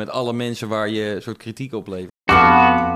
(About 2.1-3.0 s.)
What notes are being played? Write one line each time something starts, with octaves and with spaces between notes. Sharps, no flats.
F2 B3 F4 F#4 A5 D6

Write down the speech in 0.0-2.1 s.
met alle mensen waar je een soort kritiek op levert.